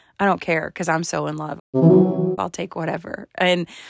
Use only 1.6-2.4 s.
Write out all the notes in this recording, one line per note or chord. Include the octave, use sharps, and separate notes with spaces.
C3
E3
F#3